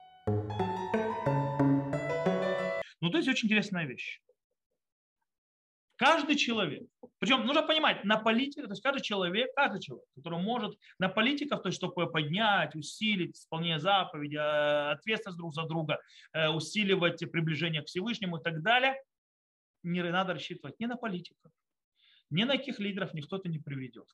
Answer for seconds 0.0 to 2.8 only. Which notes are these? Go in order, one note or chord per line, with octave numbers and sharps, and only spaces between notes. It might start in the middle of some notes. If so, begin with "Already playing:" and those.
Already playing: F#5
G#2
G#5
F#3 A5
A#5
A3 A#5
B5
C#3 A5
C#3
D3 E5
B4
F#3 C#5
D5
E5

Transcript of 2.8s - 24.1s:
Но тут есть очень интересная вещь. Каждый человек, причем нужно понимать, на политике, то есть каждый человек, каждый человек, который может на политиков, то есть чтобы поднять, усилить исполнение заповеди, э, ответственность друг за друга, э, усиливать приближение к Всевышнему и так далее, не надо рассчитывать не на политиков, ни на каких лидеров никто это не приведет.